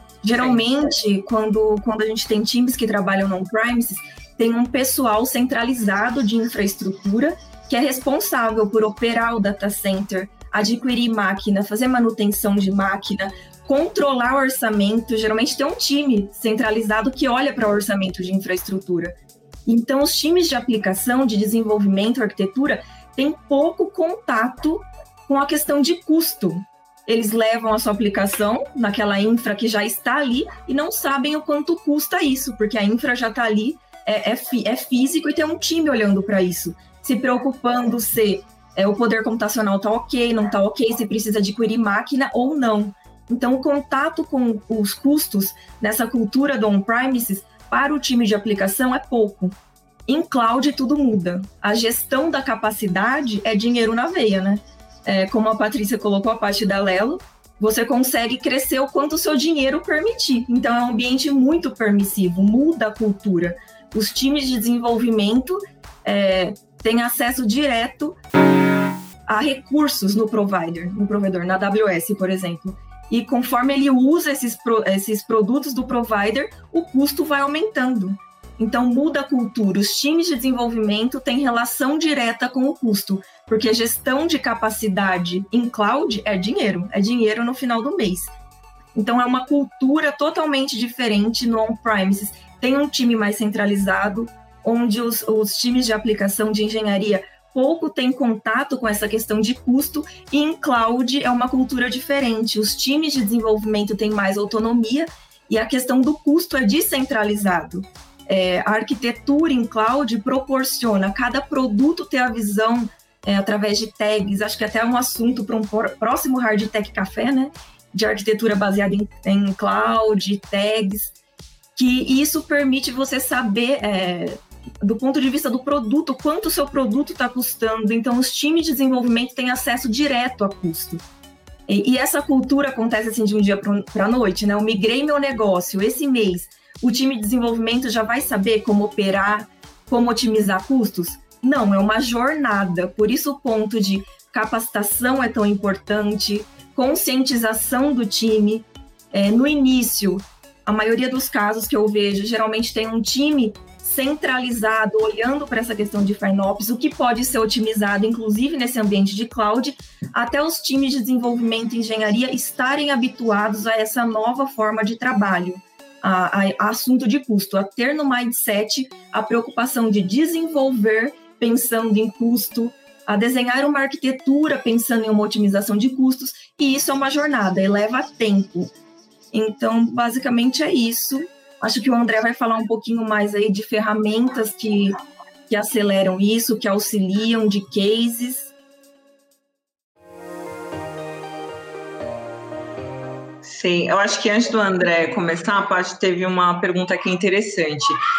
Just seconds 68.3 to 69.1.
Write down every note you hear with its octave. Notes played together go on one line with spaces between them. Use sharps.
C#3 F#3 D#4